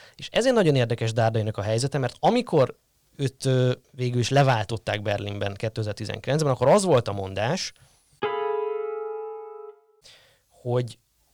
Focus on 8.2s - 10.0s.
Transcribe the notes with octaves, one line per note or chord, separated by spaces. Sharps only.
G#4 A4 F5 B5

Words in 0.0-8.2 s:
És ezért nagyon érdekes Dárdainak a helyzete, mert amikor őt végül is leváltották Berlinben 2019-ben, akkor az volt a mondás,